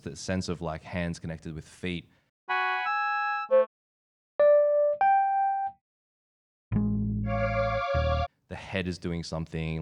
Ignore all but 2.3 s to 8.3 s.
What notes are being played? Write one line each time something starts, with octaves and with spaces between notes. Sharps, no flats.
F#4 F#5 G#5 B5
G#5 E6
A3 C5
D5
G5
A1 G#3
C#5 F5 D6
D#1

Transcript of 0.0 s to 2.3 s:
this sense of like hands connected with feet.